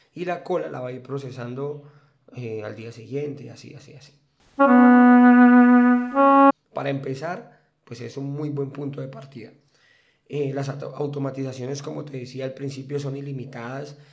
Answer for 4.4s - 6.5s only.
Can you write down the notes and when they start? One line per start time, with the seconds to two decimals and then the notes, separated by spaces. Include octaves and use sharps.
4.60 C#4
4.68 B3
6.14 C#4